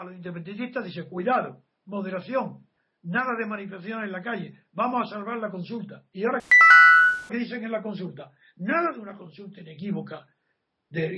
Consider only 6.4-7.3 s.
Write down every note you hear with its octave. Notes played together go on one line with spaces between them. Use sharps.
B6
E6
F#6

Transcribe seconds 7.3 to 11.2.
que dicen en la consulta, nada de una consulta inequívoca de